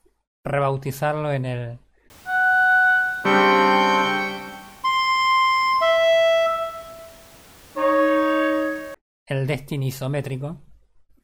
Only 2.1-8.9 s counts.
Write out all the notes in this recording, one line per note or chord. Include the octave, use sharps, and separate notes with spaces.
F#5
C#3 G3 C4 D4 G5 C#6 G6
C6
E5
D#4 C#5